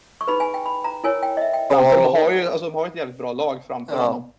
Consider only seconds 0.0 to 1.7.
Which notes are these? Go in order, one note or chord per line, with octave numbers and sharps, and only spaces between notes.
C#6
D#4 G#4 B4 B5
G#5
G5
B5
A#5
E4 A#4 C#5 G#5
G5
D#5
E5
G5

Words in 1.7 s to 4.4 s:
framför. De har ju alltså, de har ett jävligt bra lag framför Ja, honom.